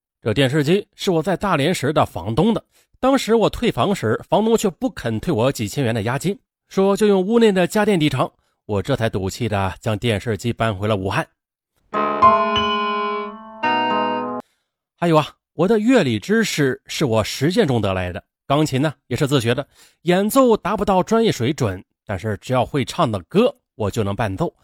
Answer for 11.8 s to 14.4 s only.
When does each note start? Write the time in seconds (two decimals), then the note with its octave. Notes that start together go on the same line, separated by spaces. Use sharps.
11.94 D2 G#3
12.22 G#3 A3 C6
12.56 F#7
13.63 B2 D#4
13.90 G#3